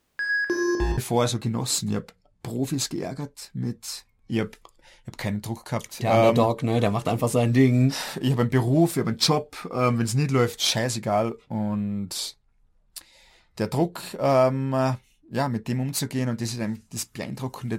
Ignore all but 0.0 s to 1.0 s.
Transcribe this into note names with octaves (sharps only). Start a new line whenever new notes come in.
G#6
F4
A1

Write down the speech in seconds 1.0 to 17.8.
ich vorher so genossen. Ich habe Profis geärgert mit, ich habe ich hab keinen Druck gehabt. Der Ähm, Underdog, ne, der macht einfach sein Ding. ich habe einen Beruf, ich habe einen Job, ähm, wenn es nicht läuft, scheißegal. Und der Druck, ähm, äh, ja, mit dem umzugehen und das ist ein, das Beeindruckende